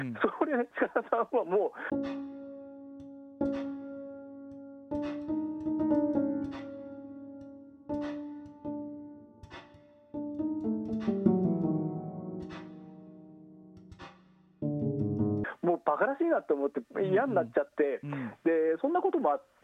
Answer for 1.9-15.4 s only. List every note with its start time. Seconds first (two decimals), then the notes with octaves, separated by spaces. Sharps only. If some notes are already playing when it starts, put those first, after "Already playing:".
1.92 C#4
3.41 C#4
4.91 D4
5.28 D#4
5.66 D#4
5.79 D#4
5.90 D4
6.15 C#4
7.89 D4
8.65 D4
10.14 D4
10.39 D#4
10.64 A3
10.88 A3
11.07 G3
11.26 F#3
11.44 E3
11.63 D#3
14.62 D3
14.81 C#3
15.00 G#2
15.19 G#2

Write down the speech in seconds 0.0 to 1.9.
それ、力さんはも